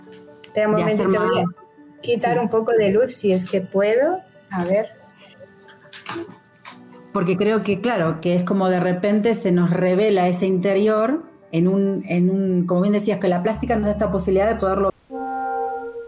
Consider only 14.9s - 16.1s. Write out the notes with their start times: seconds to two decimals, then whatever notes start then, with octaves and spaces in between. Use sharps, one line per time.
15.12 C4 A#4